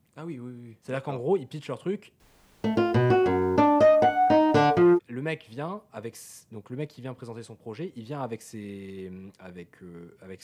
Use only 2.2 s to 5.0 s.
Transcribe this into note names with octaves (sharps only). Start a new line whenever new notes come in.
A3
F4
B2
F#4
F#2
D4
D#5
F#5
D#4
D3
F3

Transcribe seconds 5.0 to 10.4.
Le mec vient avec donc le mec qui vient présenter son projet, il vient avec ses avec euh, avec